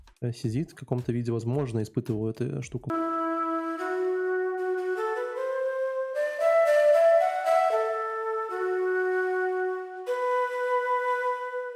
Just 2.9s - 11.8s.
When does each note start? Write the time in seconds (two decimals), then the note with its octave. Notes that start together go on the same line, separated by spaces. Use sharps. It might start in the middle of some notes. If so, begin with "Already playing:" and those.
Already playing: E4
3.78 F#4
4.57 F#4
4.77 F#4
4.96 A4
5.16 B4
5.36 C5
6.14 D5
6.40 E5
6.66 D5
6.93 E5
7.20 F#5
7.45 E5
7.71 A4
8.50 F#4
10.07 B4